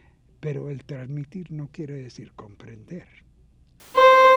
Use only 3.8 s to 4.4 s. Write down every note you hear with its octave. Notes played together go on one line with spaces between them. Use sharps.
C5